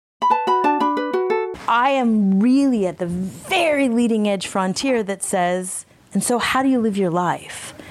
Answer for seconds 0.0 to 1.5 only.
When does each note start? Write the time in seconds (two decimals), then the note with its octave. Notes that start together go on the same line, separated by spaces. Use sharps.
0.22 B5
0.30 B4 A5
0.47 F#4 B5
0.64 D4 A5
0.80 D4 B5
0.97 B4
1.13 F#4
1.30 A4